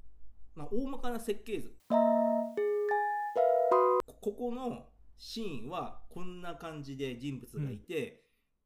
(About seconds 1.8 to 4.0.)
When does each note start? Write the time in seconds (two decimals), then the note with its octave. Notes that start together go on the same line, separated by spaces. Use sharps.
1.90 A#3 D#5 E5 A#5
2.57 G#4
2.89 G#5 A6
3.36 A#4 B4 E5 F5
3.71 F#4 B4 B5 C6 D#6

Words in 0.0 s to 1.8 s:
まあ、大まかな設計図。